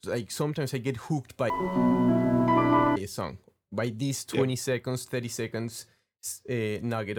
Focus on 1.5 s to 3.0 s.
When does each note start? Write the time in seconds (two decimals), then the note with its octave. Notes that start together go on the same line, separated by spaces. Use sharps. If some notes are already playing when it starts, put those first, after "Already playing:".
Already playing: B5
1.60 F#3
1.75 B2
1.92 B2
2.08 E4
2.24 B2
2.40 E4
2.48 B5
2.56 D4 D6
2.72 D4 B5